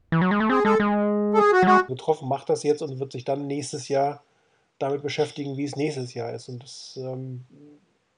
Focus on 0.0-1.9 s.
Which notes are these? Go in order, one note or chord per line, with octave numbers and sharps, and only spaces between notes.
E3
F#3
G#3
A3
C4 G#4
G#3 A4
G#3
A4
G#4
F#4
F#3
G#3 F#4